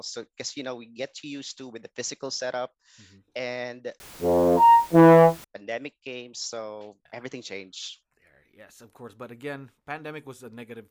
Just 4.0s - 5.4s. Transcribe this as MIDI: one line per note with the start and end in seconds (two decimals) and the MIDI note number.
4.22 4.57 41
4.58 4.79 82
4.93 5.25 52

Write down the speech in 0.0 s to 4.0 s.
So because you know we get used to with the physical setup mm-hmm. and